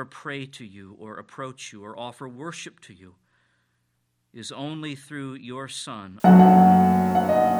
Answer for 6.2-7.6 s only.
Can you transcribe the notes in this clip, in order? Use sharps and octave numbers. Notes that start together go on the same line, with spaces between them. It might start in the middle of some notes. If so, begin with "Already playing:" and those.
F#2 F#3 A3 F#5
F#5
F#5
D#5